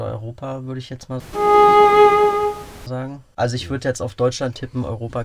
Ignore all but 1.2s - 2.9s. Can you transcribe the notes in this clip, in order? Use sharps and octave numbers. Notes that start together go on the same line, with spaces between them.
G#4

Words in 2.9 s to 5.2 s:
sagen. Also ich würde jetzt auf Deutschland tippen, Europa